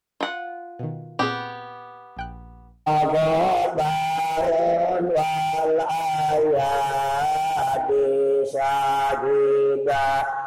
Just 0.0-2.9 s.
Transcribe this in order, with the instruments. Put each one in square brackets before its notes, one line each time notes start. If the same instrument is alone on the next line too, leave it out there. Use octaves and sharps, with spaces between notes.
[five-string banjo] F4 F#5
[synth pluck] B2 D#3
[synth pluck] A#2 C4 G#4 [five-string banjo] B3 G4
[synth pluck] A#1 G5 F#6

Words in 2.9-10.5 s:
khobarun wal ayadi syahidah